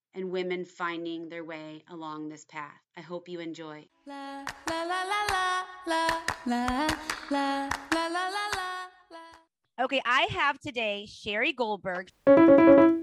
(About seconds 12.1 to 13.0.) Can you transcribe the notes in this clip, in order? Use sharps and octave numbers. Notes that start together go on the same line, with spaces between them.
C#4
E4
C#4
E4
C#4
E4